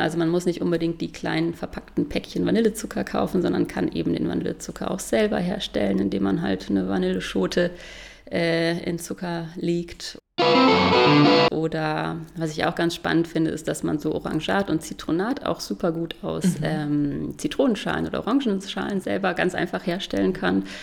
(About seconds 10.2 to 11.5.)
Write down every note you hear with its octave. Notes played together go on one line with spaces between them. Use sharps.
F4 B4
C4
F#2 A4
F#4 B4
D3
F4 B4